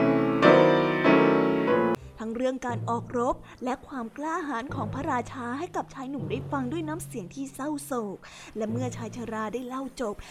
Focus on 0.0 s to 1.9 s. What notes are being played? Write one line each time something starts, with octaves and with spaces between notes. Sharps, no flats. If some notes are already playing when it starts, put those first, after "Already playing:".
Already playing: C3 E3 A3 C#4 E4
D#3 F#3 B3 E4 C5 D5
D#3 F#3 A3 C#4 E4
A#2 F3 A3 B4 C#5